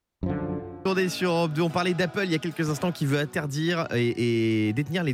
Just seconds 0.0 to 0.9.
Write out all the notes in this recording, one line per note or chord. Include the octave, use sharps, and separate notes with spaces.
F#2 D3 F3